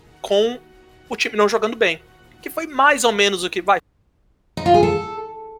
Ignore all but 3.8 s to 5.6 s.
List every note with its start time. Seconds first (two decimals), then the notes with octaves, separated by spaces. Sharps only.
4.57 D#4
4.66 F4
4.74 G#4
4.83 A4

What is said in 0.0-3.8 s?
com o time não jogando bem. Que foi mais ou menos o que vai.